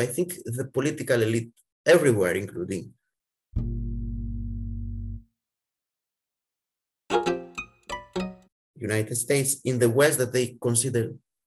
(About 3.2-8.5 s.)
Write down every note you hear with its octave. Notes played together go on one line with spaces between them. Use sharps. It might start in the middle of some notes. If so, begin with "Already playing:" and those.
G1 A#2
D4 F4 F#4 G#4 A#4
F3 C4 G4 G5
D#6
D5 B5
F#3 D#5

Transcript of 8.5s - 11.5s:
United States, in the West, that they consider